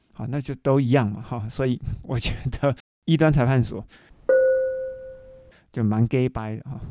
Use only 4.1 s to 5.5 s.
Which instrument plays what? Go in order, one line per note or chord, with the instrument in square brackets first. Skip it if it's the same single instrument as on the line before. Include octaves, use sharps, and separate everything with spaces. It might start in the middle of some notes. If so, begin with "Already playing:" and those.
[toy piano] C5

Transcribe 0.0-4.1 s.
好，那就都一样嘛哈，所以我觉得 一端裁判所